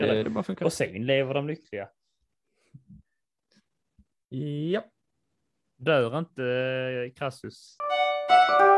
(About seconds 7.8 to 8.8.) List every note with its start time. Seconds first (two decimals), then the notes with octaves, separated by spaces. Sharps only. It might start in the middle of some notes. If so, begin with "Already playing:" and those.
Already playing: D5
7.90 F#5
8.29 E5 F#5
8.49 D5
8.59 G4